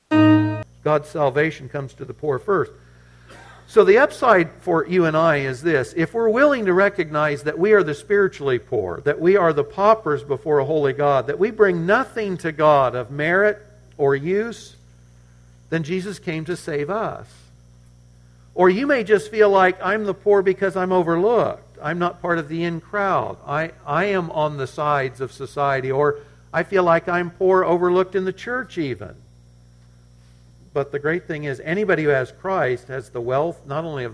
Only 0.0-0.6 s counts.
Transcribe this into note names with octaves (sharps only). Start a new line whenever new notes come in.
A2 D#4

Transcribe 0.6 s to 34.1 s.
God's salvation comes to the poor first. So the upside for you and I is this if we're willing to recognize that we are the spiritually poor, that we are the paupers before a holy God, that we bring nothing to God of merit or use, then Jesus came to save us. Or you may just feel like I'm the poor because I'm overlooked. I'm not part of the in crowd. I, I am on the sides of society. Or I feel like I'm poor, overlooked in the church, even. But the great thing is, anybody who has Christ has the wealth not only of